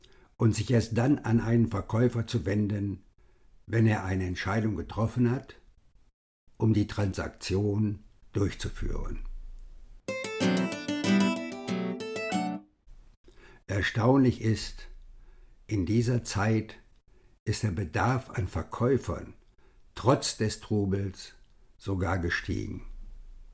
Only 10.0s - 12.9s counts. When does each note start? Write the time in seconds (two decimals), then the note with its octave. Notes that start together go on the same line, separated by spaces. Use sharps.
10.08 C5
10.24 A4
10.40 E2 B2 F#3 C4 D4
10.57 E4
10.72 D4
10.88 D4
11.04 B2 G3 B3 D4 E4
11.20 E4
11.36 E4
11.52 G4
11.68 B2 F#3 A3
12.00 A4
12.16 E5
12.31 C3 F#3 A3 D4 F#5